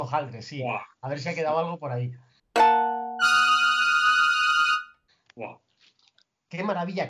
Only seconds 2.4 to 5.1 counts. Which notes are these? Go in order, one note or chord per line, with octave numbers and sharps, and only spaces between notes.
A#3 F#5 A5
D#6 F6 F#6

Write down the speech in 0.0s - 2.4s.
hojaldres, sí. Buah. A ver si ha quedado algo por ahí.